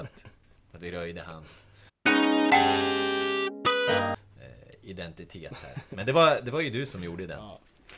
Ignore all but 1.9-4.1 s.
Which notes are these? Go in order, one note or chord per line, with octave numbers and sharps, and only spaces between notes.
G#3 B3 C#4 D#4 F#6 C#7 D#7
G4 F#5 G5 A5
B4 D#6
G2 A#3 D#4